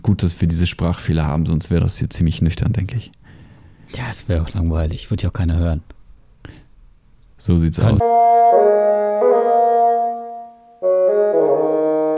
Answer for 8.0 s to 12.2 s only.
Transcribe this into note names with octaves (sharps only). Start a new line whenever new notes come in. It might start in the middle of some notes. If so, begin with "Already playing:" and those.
Already playing: A#3
F#3
G#3
B3
A#3
F#3
G#3
E3
D#3
C#3
D#3